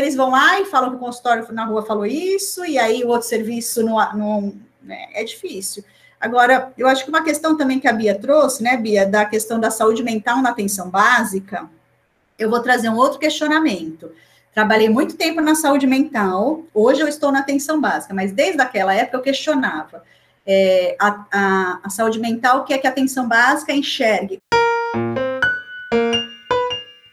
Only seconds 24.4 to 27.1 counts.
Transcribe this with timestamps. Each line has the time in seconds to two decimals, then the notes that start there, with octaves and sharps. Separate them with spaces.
24.52 A#4
24.94 A#2
25.16 C4
25.42 F#6
25.92 A#3
26.13 F7
26.51 B4
26.70 F7